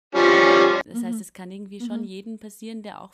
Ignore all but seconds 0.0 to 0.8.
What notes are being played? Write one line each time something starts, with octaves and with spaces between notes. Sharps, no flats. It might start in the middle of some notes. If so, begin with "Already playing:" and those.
F3 G3 C#4